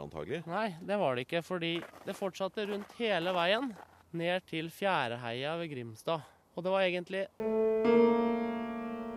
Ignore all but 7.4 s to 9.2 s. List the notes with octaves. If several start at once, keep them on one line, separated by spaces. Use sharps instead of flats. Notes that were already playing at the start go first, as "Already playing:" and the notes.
Already playing: A3
A#3